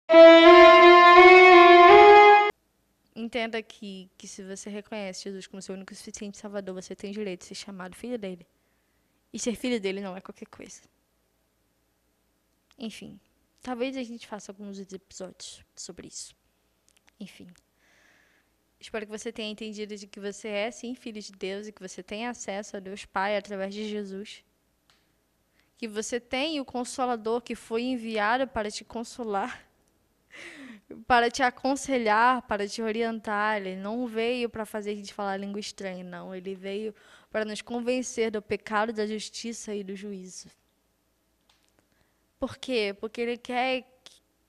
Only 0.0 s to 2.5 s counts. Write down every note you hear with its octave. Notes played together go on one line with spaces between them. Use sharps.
E4
F4
F4
F#4
F4
G#4